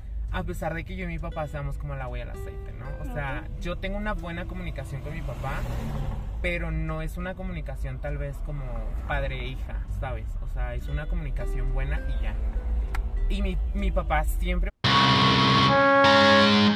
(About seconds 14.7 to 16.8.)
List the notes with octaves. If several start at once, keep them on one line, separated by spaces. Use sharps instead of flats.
C2 C#3
C#4
G#3 A#5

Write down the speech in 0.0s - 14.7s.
a pesar de que yo y mi papá seamos como la y el aceite, ¿no? O sea, yo tengo una buena comunicación con mi papá, pero no es una comunicación tal vez como padre e hija, ¿sabes? O sea, es una comunicación buena y ya. Y mi, mi papá siempre